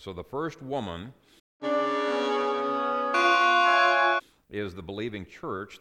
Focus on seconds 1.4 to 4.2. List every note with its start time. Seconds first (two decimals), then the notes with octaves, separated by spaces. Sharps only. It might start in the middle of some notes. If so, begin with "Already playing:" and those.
1.63 C#3 D4
2.07 B3 C#4
3.14 F4 C#6 F#6 D7
3.65 C#5 E5 G#5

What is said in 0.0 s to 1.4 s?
So the first woman